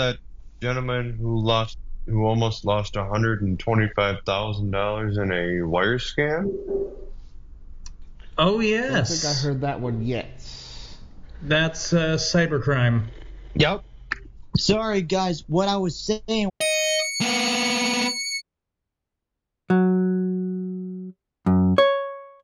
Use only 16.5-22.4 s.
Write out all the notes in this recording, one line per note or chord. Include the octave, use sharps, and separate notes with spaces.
D#5 C#7
A#3 B3
F#3
F#2
C#5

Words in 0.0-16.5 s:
that gentleman who lost, who almost lost one hundred and twenty-five thousand dollars in a wire scam? Oh yes, I don't think I heard that one yet. That's uh, cybercrime. Yep. Sorry, guys. What I was saying